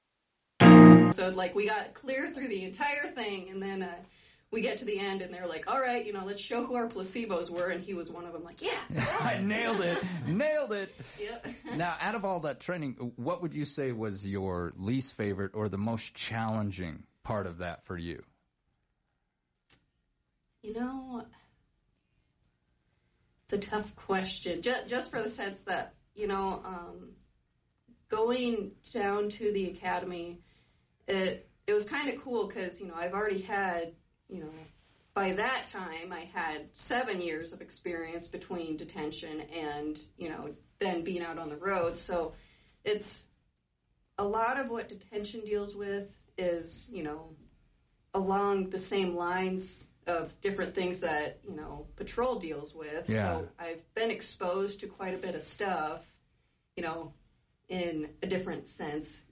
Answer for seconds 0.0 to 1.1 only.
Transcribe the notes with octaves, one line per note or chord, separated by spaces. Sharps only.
A#2 F3 A#3 D#4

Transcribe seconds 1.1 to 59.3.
So like we got clear through the entire thing, and then uh, we get to the end, and they're like, all right, you know, let's show who our placebos were, and he was one of them. Like, yeah, I nailed it. nailed it. Yep. Now, out of all that training, what would you say was your least favorite or the most challenging part of that for you? You know, it's a tough question. Just, just for the sense that, you know, um, going down to the academy, it it was kind of cool because you know I've already had, you know, by that time I had seven years of experience between detention and you know then being out on the road. So it's a lot of what detention deals with is you know along the same lines of different things that you know patrol deals with. Yeah. So I've been exposed to quite a bit of stuff, you know, in a different sense.